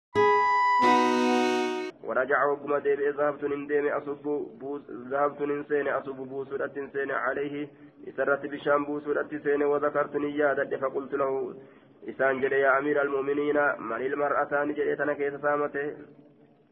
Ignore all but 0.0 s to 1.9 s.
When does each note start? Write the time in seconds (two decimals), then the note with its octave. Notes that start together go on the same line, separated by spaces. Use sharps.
0.15 G#4 B5
0.82 B3 D#4 F#4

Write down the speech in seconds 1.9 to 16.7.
ورجع وقم ديب ذهبت ننديم أصب بوس ذهبت ننسين أصب بوسرة سين عليه إسرت بشام بوسرة سين وذكرت نيادة فقلت له إسان جل يا أمير المؤمنين من المرأتان جليتنا كيف سامته